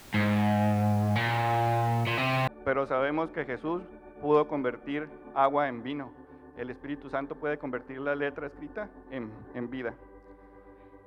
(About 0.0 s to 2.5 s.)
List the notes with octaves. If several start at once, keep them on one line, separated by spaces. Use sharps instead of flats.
G#2
A#2
A#2
C3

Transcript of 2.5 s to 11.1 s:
pero sabemos que Jesús pudo convertir agua en vino. El Espíritu Santo puede convertir la letra escrita en, en vida.